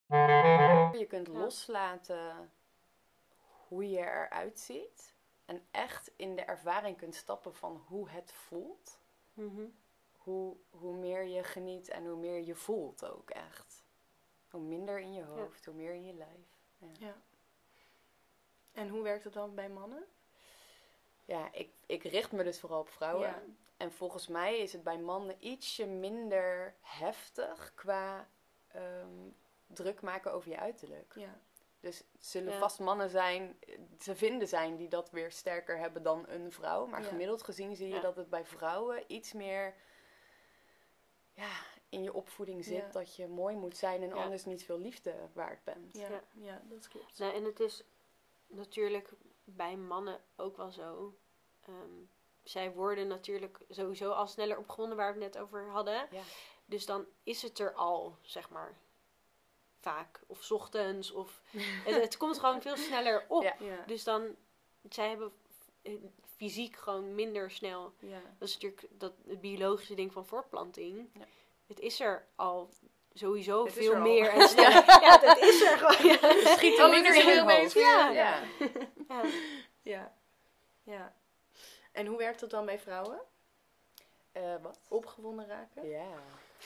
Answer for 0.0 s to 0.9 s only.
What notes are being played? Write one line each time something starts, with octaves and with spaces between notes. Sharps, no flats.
D3
D3
E3
D3
F3
E3